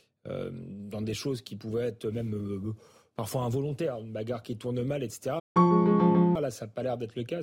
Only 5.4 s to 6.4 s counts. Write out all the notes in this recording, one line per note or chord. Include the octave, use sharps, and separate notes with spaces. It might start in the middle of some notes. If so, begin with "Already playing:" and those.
F3 C#6
G#3
G#3
F3
F3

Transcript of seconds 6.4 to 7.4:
Là, ça n'a pas l'air d'être le cas.